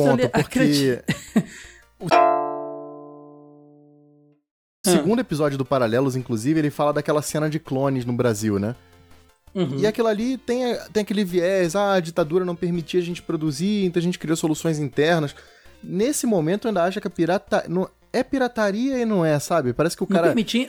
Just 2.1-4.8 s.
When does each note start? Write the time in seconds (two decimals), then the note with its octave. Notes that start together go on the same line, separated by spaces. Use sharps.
2.11 D3 F4 E5